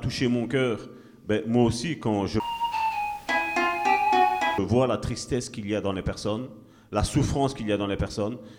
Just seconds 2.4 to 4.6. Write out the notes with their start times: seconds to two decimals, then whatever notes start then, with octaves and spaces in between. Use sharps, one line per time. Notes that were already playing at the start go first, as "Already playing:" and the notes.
Already playing: A#5
2.72 A5
2.91 G#5
3.28 E4 G#5
3.56 F4
3.85 G4
4.12 F#4
4.41 E4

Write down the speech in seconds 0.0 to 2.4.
touché mon cœur, ben, moi aussi, quand je